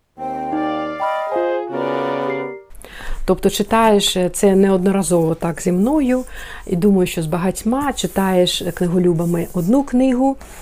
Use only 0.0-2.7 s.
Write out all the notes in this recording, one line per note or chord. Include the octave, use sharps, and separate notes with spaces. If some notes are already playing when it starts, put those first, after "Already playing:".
D#2 C4 G5
D#4 D5 F5
D#5 G5 B5 F6
F4 G#4 C5 F5 G#5
C#3 B3 F#4 A#4 D5
G4 C7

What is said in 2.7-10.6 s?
Тобто читаєш е, це неодноразово так зі мною, і думаю, що з багатьма читаєш книголюбами одну книгу,